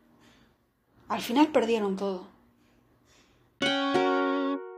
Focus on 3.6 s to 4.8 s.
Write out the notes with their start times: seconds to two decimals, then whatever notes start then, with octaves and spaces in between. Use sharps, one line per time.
3.62 C#4 F#5 G5
3.94 F#4 A#4